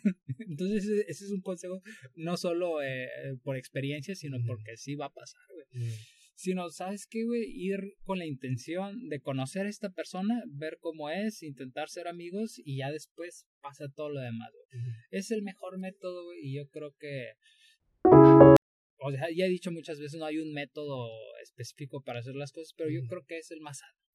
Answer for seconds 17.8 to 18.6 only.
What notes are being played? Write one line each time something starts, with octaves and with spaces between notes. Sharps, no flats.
F#4
C#3 E4 G#4
C#3 G#4 C#5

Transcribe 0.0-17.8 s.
Entonces, ese- es un consejo, no solo eh, por experiencia, sino porque sí va a pasar, güey. Sino, ¿sabes qué, güey? Ir con la intención de conocer a esta persona, ver cómo es, intentar ser amigos y ya después pasa todo lo demás, güey. Es el mejor método, güey, y yo creo que.